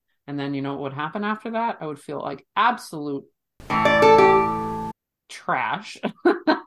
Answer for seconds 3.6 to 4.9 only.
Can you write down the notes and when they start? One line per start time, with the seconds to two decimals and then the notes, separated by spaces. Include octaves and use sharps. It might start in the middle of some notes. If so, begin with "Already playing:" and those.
3.70 A2 E3
3.85 D5
4.02 A4
4.18 G4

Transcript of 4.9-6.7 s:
trash